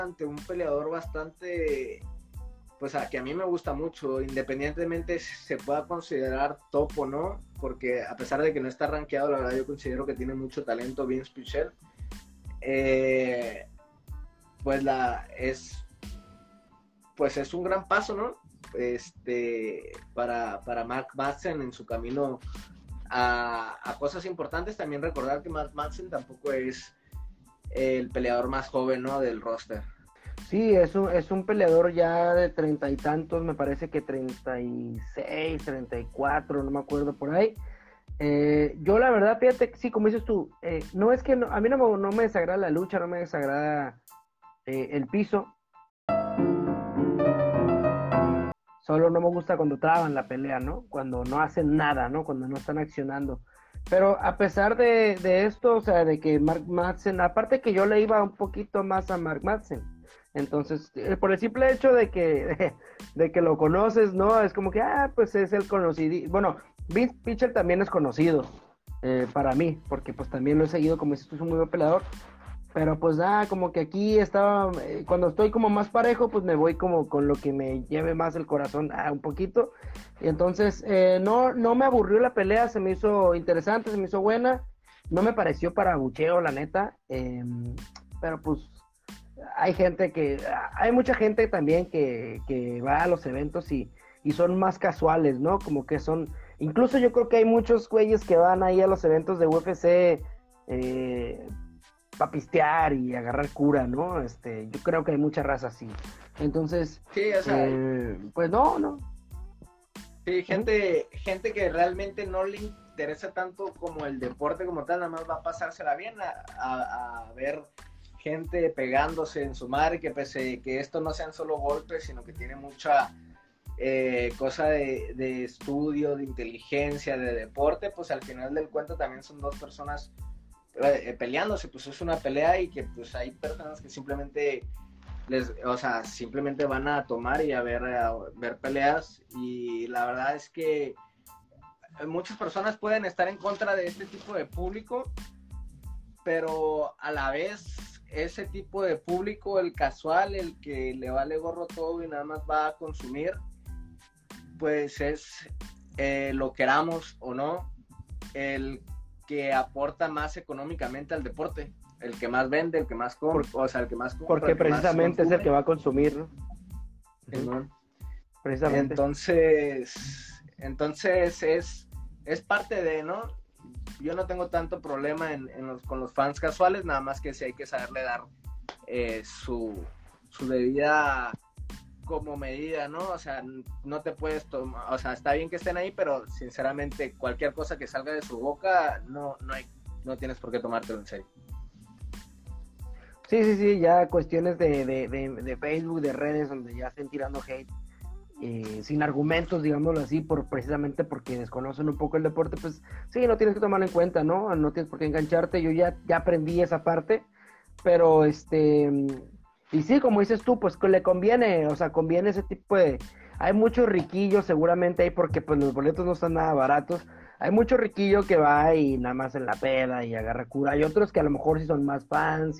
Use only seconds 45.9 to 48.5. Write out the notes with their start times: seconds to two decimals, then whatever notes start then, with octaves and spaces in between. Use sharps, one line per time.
46.09 G#1 E5
46.37 F#2 D3 F3
46.67 G#1
46.96 F#2 D3 F3
47.19 D5
47.25 F#1 D#5
47.39 D5
47.54 E2 C3 F3 D#5
47.68 E5
47.84 F#1 D#5
48.12 E2 C3 F3 E5